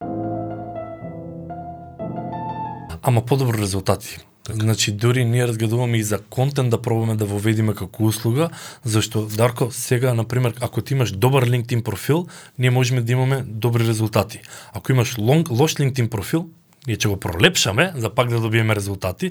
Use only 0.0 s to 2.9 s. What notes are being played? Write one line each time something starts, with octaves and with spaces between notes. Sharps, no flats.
A1 A2 G#3 C4 F5
F5
E5
F5
E5
F1 E2 C3
F5
E1 E2 D3 F3 A3 E5
F5
A5
A5
G#5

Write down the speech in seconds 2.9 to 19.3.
ама подобро резултати. Така. Значи, дури ние разгледуваме и за контент да пробаме да воведиме како услуга, зашто, Дарко, сега, например, ако ти имаш добар LinkedIn профил, ние можеме да имаме добри резултати. Ако имаш лонг, лош LinkedIn профил, ние ќе го пролепшаме за пак да добиеме резултати,